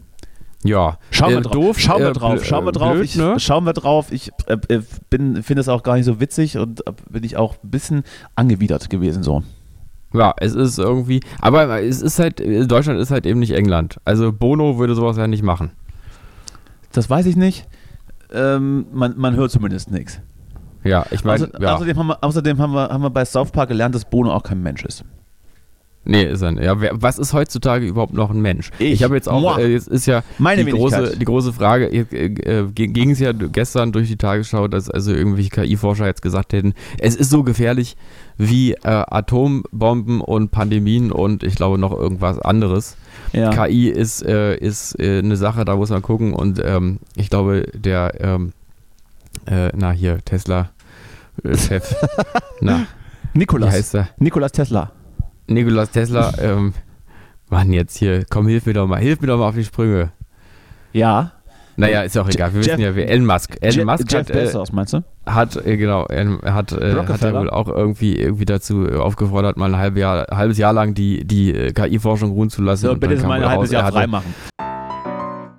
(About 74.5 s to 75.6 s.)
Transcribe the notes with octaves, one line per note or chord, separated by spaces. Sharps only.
C2 A5
B5
B2 F#3 B3 D4
C6